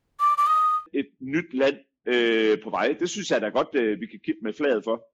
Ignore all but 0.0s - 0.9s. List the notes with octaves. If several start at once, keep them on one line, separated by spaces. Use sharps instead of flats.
D6
D6
D#6